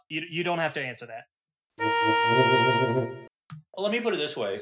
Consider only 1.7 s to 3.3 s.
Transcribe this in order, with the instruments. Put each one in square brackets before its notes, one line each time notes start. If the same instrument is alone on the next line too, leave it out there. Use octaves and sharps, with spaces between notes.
[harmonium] A2 [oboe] A#4
[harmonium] A2
A#2
C3
A#2
C3
A#2
C3
A#2
C3
A#2
C3
A#2